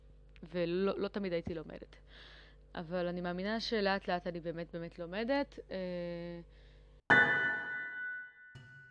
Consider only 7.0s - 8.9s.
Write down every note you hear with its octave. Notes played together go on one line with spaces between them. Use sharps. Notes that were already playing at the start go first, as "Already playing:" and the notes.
F#6 A6 B6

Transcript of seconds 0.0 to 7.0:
ולא לא תמיד הייתי לומדת. אבל אני מאמינה שלאט לאט אני באמת באמת לומדת, אה,